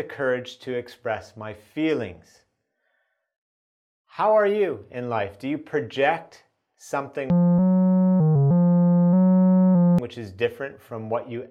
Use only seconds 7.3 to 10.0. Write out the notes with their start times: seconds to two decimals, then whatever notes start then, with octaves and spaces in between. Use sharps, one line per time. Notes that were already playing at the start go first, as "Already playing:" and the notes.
Already playing: F3
7.58 F#3
8.20 D#3
8.35 C#3
8.51 F3
9.13 F#3
9.75 F3